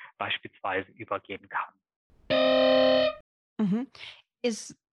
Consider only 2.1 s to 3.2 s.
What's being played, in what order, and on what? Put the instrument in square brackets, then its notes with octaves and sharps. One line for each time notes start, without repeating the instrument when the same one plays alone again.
[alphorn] C4 [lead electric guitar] D5 D#5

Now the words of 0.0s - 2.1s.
beispielsweise übergehen kann.